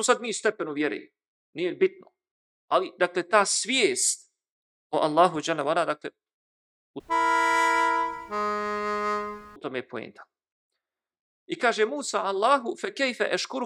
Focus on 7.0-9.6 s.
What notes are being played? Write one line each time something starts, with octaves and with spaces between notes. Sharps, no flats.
E4 A#4
G#3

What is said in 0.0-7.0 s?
sad mi stepenu vjeri. Nije bitno. Ali, dakle, ta svijest o Allahu džanavara, dakle, u